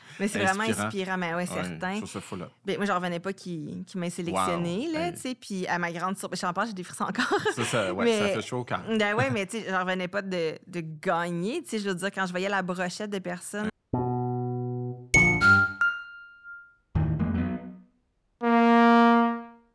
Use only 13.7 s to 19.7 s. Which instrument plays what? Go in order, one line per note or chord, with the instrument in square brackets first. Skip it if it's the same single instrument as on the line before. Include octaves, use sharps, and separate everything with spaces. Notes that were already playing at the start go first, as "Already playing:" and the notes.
[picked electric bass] B2
[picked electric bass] A#1 D3 F3 [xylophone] C#7
[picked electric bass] G2 [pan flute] F6
[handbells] F6
[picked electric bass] D#2 A2 D#3 E3
F2 E3 G#3 A#3
F#3 B3
[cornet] A#3